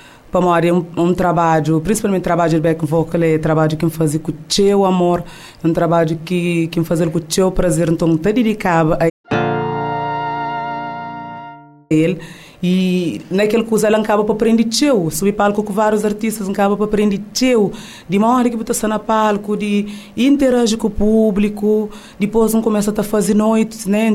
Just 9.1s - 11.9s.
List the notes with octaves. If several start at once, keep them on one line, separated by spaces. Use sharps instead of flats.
A#1 D3 F4 F5 A#5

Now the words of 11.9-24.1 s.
ele e naquele coisa ela acaba para aprender teu. Subir palco com vários artistas, acaba para aprender teu. De uma hora que está na palco, de interagir com o público. Depois não começa a fazer noites, né?